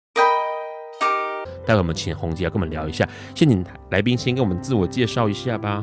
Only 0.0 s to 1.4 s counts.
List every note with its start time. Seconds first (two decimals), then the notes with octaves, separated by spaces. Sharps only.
0.16 A#4 D#5 G5 B5
1.01 D#4 G4 A#4